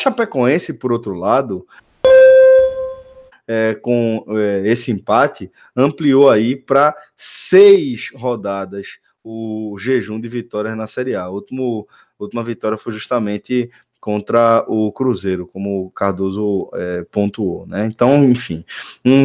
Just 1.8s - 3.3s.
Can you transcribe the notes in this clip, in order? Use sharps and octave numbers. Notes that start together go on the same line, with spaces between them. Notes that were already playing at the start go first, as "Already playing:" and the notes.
C5